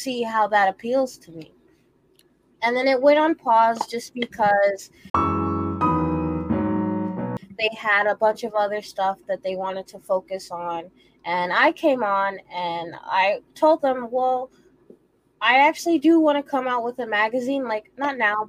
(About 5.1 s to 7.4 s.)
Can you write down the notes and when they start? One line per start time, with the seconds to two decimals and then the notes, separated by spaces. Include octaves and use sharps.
5.14 F#2 E3 G#3 C#6 E6
5.81 E2 D#3 F#3 B5 D#6
6.50 G#2 F#3
7.17 B2 F#3